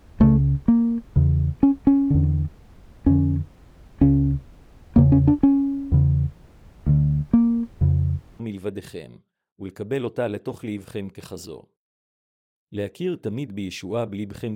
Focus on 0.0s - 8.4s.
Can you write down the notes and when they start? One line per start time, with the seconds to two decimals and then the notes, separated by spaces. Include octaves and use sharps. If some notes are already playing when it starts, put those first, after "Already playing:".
0.20 C#2 C#3 A3
0.68 A#3
1.16 E2 C#3
1.63 C#4
1.87 C#4
2.10 E2 D3
3.06 F2 D3 C#4
4.01 C#2 C#3 C#4
4.96 E2 C#3 A#3
5.12 C#4
5.27 D4
5.43 C#4
5.92 E2 C#3
6.86 D2 D3
7.33 A#3
7.81 F2 C#3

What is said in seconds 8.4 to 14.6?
מלבדיכם, ולקבל אותה לתוך ליבכם ככזו. להכיר תמיד בישועה בלבכם